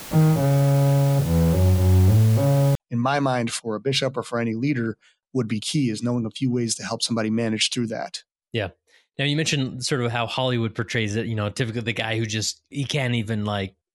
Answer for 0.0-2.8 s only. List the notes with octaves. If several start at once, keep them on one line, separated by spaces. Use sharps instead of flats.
D#3
C#3
E2
F#2
F#2
A2
C#3